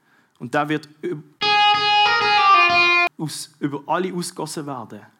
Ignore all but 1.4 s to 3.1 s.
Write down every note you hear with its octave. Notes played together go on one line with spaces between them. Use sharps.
G#4
G#4
A#4
G#4
G4
F4
F4